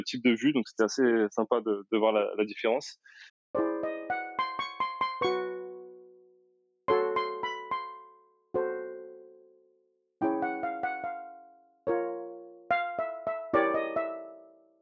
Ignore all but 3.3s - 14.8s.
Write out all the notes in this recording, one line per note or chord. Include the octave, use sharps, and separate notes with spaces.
E4 G#4 C5 D5
D#5
F#5
C6
C#6
C6
C6
F#4 B4 C#6
F#4 A4 C#5 C6
C6
B5
C6
F#4 A4 C5
C#4 E4 G#4 C#5 G5
F#5
F5
F#5
F5
F4 A#4 C#5
F5
E5
E5
E4 G4 A#4 C#5 D5
D#5
E5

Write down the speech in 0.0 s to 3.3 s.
types de vues, donc c'était assez sympa de, de voir la, la différence.